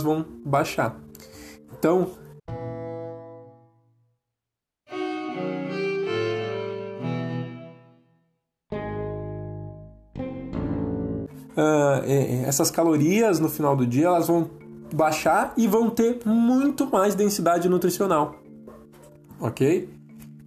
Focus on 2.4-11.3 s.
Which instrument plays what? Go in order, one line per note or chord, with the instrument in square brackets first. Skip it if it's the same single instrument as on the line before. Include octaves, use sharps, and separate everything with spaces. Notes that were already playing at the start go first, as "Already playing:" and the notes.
[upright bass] A#2 C#4 [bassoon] E3
[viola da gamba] D#4 F#4
D#3 F#3 C#4
G4
A2 F4 A4
G3
B2 E3
[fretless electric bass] G#1 G#3
F#1 C4
A1 F2 D3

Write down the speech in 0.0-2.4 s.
vão baixar. Então